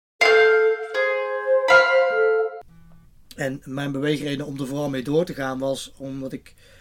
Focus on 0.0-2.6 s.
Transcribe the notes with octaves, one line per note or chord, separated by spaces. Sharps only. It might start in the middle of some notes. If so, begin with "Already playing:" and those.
A4 F5 G6
G#4 C5
F5 B5
A4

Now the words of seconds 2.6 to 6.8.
en mijn beweegreden om er vooral mee door te gaan was omdat ik,